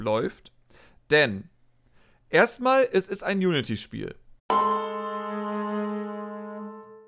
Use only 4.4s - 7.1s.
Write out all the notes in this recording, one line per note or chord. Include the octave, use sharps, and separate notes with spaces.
G#3 A4 B5 C6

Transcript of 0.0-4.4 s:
läuft. Denn erstmal, es ist ein Unity-Spiel.